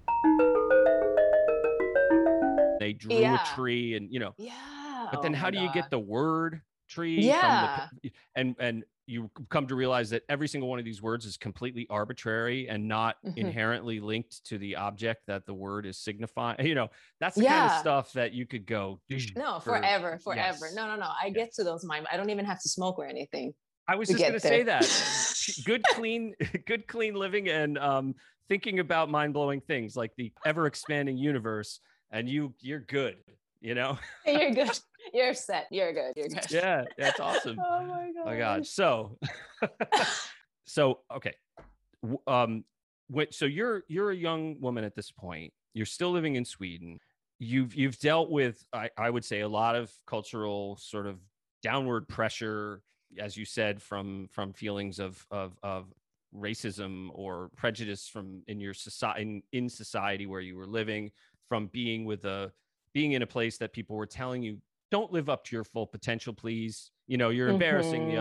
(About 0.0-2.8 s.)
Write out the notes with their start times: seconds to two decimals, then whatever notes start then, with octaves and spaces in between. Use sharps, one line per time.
0.08 A#5
0.24 D#4
0.39 B4
0.55 A4
0.71 C5
0.86 E5
1.02 G#4
1.17 D#5
1.33 D#5
1.48 A#4
1.64 A#4
1.80 F#4
1.95 C#5
2.10 E4
2.26 E5
2.42 C#4
2.58 D5